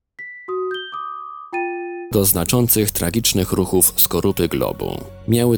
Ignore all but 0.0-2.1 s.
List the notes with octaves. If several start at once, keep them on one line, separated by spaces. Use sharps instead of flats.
B6
F#4 D#6
G6 G7
D6 D#6
F4 G5 A6 D#7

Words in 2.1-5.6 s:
do znaczących tragicznych ruchów skorupy globu. Miały